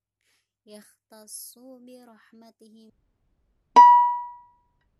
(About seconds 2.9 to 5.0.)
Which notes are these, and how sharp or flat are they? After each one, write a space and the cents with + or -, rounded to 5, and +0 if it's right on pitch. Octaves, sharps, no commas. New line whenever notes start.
B5 -30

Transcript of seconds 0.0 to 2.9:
Yakhtassu bi rahmatihi